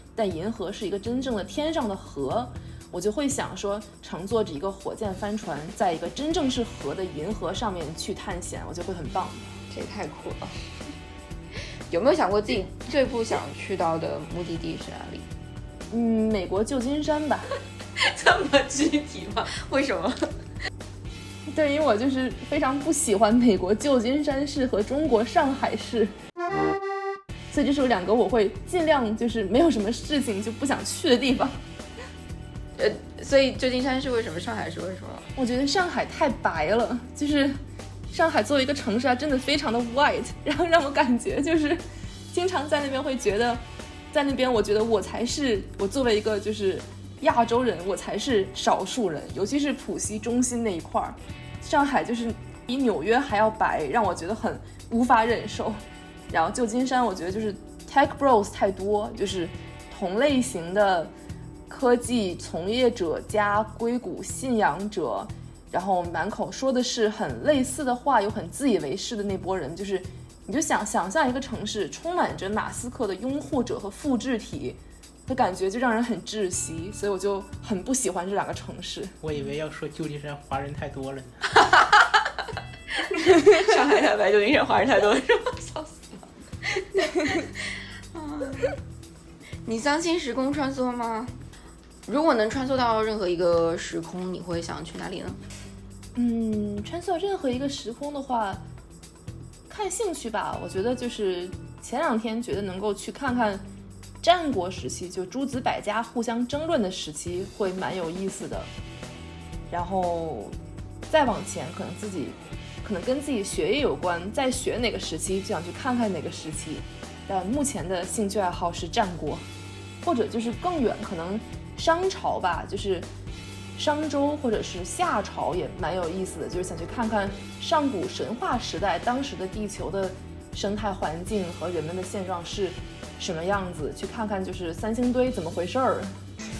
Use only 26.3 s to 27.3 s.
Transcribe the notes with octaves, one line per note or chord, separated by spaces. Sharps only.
F4
D#2 D#3 G4
G4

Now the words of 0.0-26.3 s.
但银河是一个真正的天上的河。我就会想说，乘坐着一个火箭帆船，在一个真正是河的银河上面去探险，我觉得会很棒。这也太酷了！有没有想过自己最不想去到的目的地是哪里？嗯，美国旧金山吧。这么具体吗？为什么？对，因为我就是非常不喜欢美国旧金山市和中国上海市，